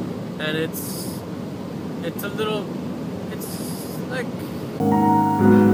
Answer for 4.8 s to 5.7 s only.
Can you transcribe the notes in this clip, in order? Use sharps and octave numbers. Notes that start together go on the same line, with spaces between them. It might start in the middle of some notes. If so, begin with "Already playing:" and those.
Already playing: G#2 D#3 A#3 C#4 F#5
A#5
G#2 F#3 B3